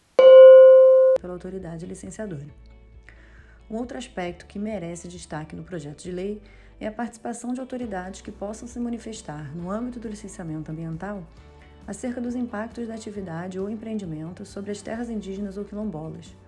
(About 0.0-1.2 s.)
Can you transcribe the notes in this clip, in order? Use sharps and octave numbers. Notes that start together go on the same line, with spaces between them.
C5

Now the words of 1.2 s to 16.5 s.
pela autoridade licenciadora. Um outro aspecto que merece destaque no projeto de lei é a participação de autoridades que possam se manifestar no âmbito do licenciamento ambiental acerca dos impactos da atividade ou empreendimento sobre as terras indígenas ou quilombolas,